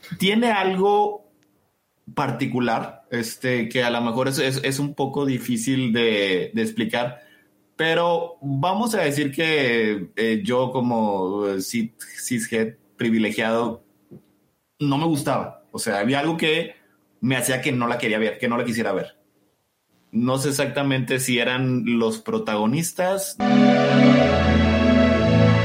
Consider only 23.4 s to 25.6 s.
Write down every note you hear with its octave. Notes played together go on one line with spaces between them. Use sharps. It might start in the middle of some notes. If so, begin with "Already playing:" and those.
Already playing: C#3 G#3 B3 D5 F#5
C#5 E5
E2 B2 A3
C#5 E5
A2 E3 A3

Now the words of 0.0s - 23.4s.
tiene algo particular, este, que a lo mejor es, es, un poco difícil de, explicar, pero vamos a decir que eh, yo como cis, cishead privilegiado no me gustaba. O sea, había algo que me hacía que no la quería ver, que no la quisiera ver. No sé exactamente si eran los protagonistas.